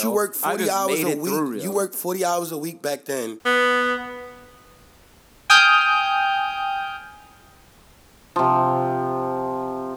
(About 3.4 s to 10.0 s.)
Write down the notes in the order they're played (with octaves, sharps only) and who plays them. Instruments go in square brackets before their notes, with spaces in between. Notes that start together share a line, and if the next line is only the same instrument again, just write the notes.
[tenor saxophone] B3
[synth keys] G5 G#5 D#6 F6 G6
[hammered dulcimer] C3 F3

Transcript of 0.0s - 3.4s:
you worked forty hours a week. through, you worked forty hours a week back then.